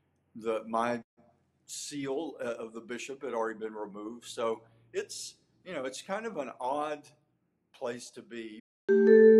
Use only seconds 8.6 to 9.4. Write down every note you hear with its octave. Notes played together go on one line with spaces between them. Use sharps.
A3 G4
A4